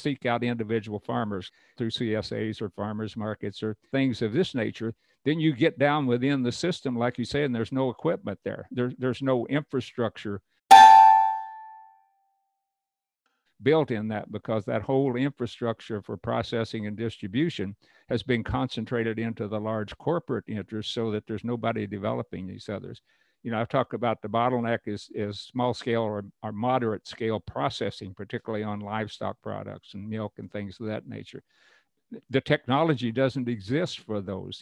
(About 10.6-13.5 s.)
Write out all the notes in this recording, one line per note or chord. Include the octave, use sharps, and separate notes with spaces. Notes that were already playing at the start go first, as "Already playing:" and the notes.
G5 A5